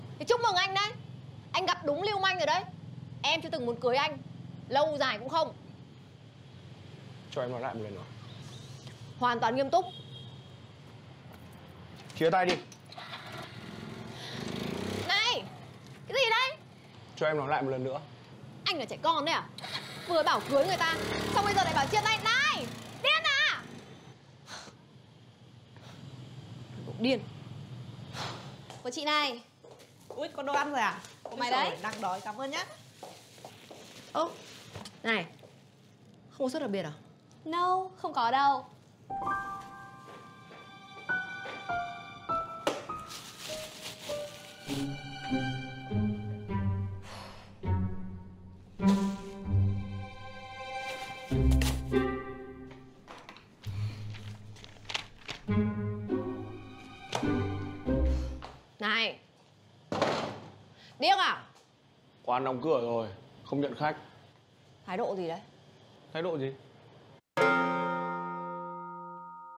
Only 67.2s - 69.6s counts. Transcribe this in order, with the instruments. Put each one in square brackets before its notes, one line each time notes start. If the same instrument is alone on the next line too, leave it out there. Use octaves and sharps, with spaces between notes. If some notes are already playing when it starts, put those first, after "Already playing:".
[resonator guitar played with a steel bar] F3 C4 [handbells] A4 C5 C#5 [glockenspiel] A#5 D#6 F6